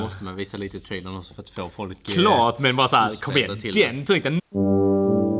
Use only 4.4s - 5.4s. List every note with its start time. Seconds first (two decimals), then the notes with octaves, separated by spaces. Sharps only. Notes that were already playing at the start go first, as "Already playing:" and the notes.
4.55 G2 G3
5.06 A2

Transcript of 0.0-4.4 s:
måste man visa lite i trailern också för att få folk... eh, Klart men bara såhär, kom igen. till Den punkten.